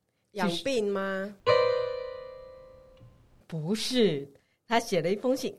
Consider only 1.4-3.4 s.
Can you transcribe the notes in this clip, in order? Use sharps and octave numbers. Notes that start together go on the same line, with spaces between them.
B4 C5 D5 D#5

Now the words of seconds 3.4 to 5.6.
不是，他写了一封信。